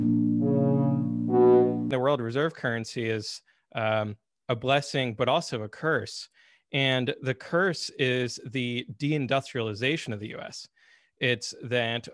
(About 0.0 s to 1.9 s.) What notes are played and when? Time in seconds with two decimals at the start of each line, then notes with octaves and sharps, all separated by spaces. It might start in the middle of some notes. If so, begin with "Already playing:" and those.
Already playing: A#2 F3 A#3 D4
0.41 C#3
1.29 B2